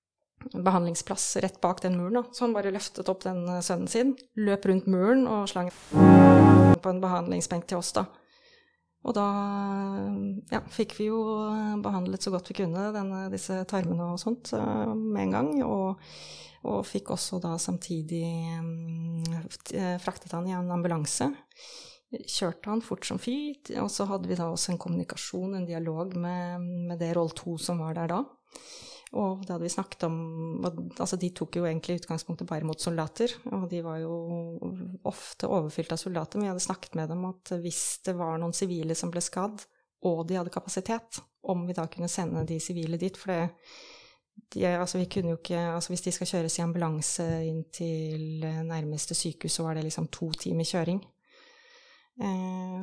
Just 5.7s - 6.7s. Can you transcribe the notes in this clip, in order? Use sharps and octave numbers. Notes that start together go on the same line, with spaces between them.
G#2 D#3 F#3 C#4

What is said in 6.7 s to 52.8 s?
den på en behandlingsbenk til oss, da. Og da ja, fikk vi jo behandlet så godt vi kunne denne, disse tarmene og sånt med en gang. Og, og fikk også da samtidig um, fraktet han i en ambulanse. Kjørte han fort som fy, og så hadde vi da også en kommunikasjon, en dialog med, med det Roll 2 som var der da. Og det hadde vi snakket om Altså, de tok jo egentlig utgangspunktet bare mot soldater, og de var jo ofte overfylt av soldater, men vi hadde snakket med dem at hvis det var noen sivile som ble skadd, og de hadde kapasitet, om vi da kunne sende de sivile dit, for det de, altså vi kunne jo ikke, altså Hvis de skal kjøres i ambulanse inn til nærmeste sykehus, så var det liksom to timer kjøring. Eh,